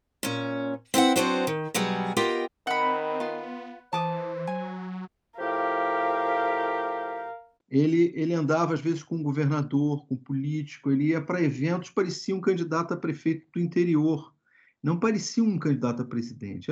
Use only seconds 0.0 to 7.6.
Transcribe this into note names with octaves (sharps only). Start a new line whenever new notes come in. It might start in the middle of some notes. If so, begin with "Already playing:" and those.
A#2 C#4
C4 E4 B4 F#5
F#3 B3 C4 D4 F#4 C5
D#3
B2 F#3 G3 B3 G#4
B3 F4 G4 A#4 D#5 G5
D#3 C4 F#5 B5
B3 F4 C6
E3 C5 A5 D6 D#6
F#3 G#5
A2 F3 G4 A#4 F5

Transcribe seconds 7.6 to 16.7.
Ele, ele andava, às vezes, com um governador, com um político, ele ia para eventos, parecia um candidato a prefeito do interior, não parecia um candidato a presidente.